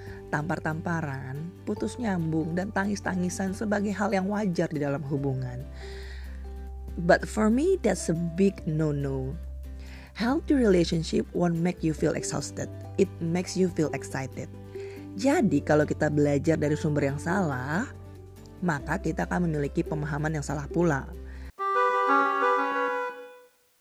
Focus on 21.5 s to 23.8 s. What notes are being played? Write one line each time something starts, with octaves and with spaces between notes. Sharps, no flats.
G4
B4
G4
C#4
G4
B4
C#4
B4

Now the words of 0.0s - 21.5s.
tampar-tamparan, putus nyambung, dan tangis-tangisan sebagai hal yang wajar di dalam hubungan. But for me, that's a big no-no. Healthy relationship won't make you feel exhausted. It makes you feel excited. Jadi kalau kita belajar dari sumber yang salah, maka kita akan memiliki pemahaman yang salah pula.